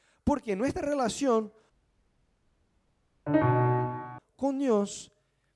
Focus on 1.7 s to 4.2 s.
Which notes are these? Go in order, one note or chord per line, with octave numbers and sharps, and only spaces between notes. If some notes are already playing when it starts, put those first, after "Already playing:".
D3
D#4
B2